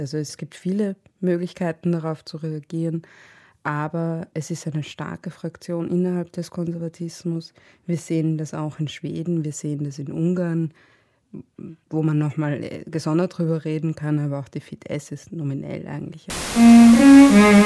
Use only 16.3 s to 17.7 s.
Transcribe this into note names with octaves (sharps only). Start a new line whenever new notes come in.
A#3
C#4
G#3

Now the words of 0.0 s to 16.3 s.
Also es gibt viele Möglichkeiten darauf zu reagieren, aber es ist eine starke Fraktion innerhalb des Konservatismus. Wir sehen das auch in Schweden, wir sehen das in Ungarn, wo man nochmal äh, gesondert drüber reden kann, aber auch die Fidesz ist nominell eigentlich